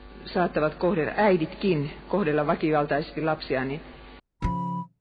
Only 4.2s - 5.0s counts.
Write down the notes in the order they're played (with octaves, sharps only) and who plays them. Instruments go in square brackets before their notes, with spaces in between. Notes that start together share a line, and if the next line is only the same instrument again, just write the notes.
[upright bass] C#3 F3 [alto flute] B5